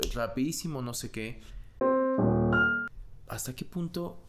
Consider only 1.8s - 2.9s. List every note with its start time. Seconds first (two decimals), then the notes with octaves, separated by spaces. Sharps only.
1.81 C4
2.18 D#1
2.53 F6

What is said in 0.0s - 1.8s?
rapidísimo no sé qué,